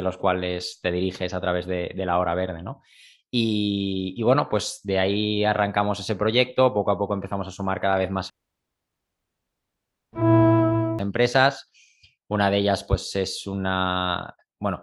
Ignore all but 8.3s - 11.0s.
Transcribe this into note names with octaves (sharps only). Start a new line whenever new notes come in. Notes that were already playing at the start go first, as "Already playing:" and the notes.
A#2 E4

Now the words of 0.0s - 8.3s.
los cuales te diriges a través de, la hora verde, ¿no? Y, y, bueno, pues de ahí arrancamos ese proyecto, poco a poco empezamos a sumar cada vez más